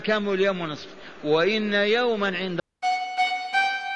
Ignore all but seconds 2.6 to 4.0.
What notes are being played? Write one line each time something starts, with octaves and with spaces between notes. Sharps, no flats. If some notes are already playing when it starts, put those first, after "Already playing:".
F#5
F#5
G5